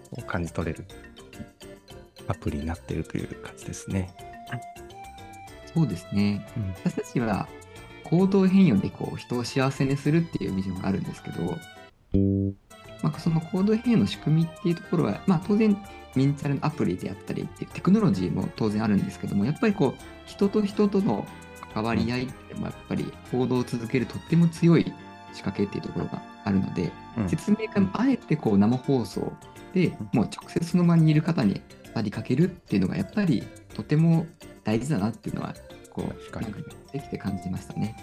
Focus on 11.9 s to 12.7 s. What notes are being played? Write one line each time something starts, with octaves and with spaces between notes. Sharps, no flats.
G2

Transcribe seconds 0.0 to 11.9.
感じ取れるアプリになっているという感じですね。そうですね。うん私たちは行動変容でこう人を幸せにするっていうビジョンがあるんですけど、